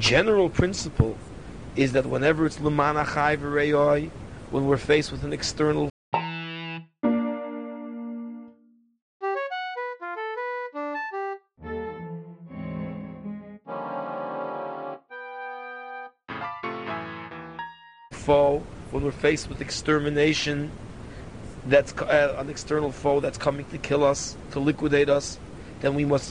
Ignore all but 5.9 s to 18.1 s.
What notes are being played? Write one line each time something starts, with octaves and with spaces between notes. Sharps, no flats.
E3 A#5
A#3 D4
G4
C#5
F#5
B4
F4
A4
B4
D4
A5
G4
D#2 G3 A4
E3 F3
D2 G#2 E3 G#3 C4 C#5
G#3
D3 D#3 F3 G3 A#3 C#4
B3 G5
F2 A2 C#3
F5 A5 B5 D6 B6
A1 C3 A3 F4 C#6 C#7
F#2 A2 E3 E5 G#5
D#2 E3
A#5 G#6